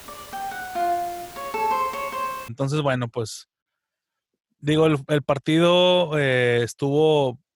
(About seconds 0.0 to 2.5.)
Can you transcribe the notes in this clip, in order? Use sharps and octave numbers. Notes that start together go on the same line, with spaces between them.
D5
G5
F#5
F4
C#5
A4
C5
C#5
C5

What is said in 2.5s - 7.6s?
Entonces, bueno, pues digo, el, el partido eh, estuvo,